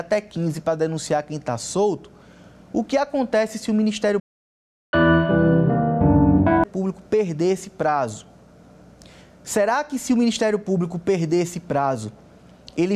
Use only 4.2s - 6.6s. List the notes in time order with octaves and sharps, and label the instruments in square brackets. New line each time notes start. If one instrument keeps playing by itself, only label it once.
[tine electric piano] E2 E4 D5 F#6
C3 E3 G3
D#3 A#3
G1 C#2 F#2 D4
E4 F#5